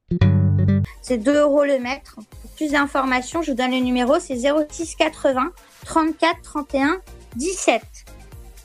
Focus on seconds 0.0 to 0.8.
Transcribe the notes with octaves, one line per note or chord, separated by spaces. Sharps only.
F3
G2 D3 F#3
F#3
G3